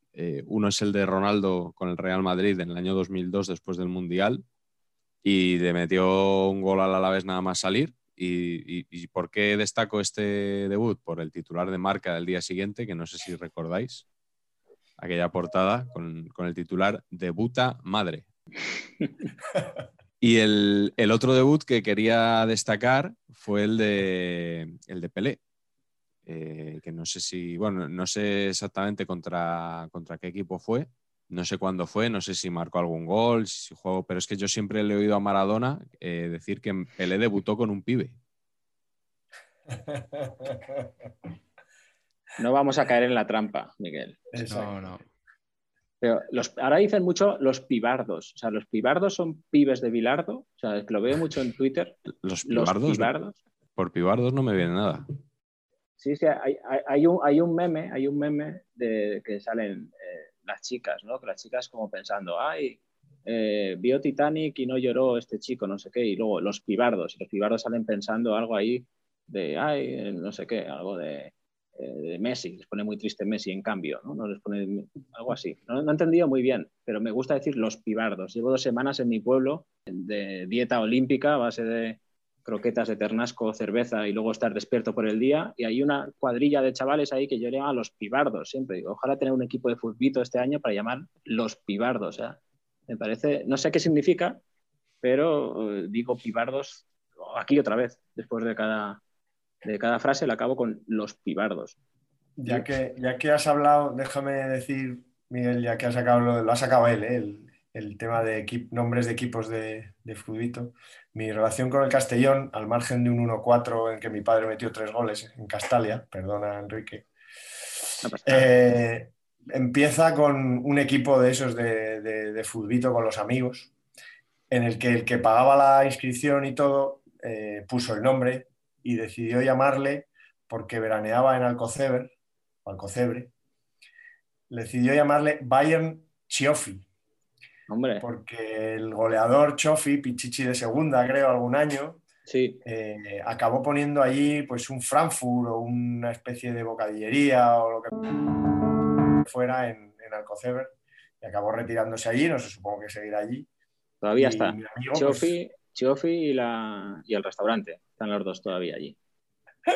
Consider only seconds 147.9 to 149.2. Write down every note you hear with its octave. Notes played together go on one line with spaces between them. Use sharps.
A3
D3
D2
D2
A3
D3
D2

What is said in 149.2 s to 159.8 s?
fuera en, en Alcoceber y acabó retirándose allí, no sé, supongo que seguirá allí. Todavía está. Chofi, pues y, la, y el restaurante, están los dos todavía allí.